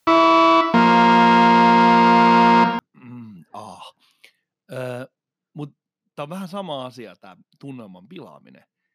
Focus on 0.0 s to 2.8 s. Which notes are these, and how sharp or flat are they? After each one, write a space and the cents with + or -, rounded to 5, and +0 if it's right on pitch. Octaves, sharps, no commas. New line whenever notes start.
E4 +0 C#6 +45
F3 +10 A#3 +0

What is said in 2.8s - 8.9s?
Mm, ah. Mutta tämä on vähän sama asia, tämä tunnelman pilaaminen.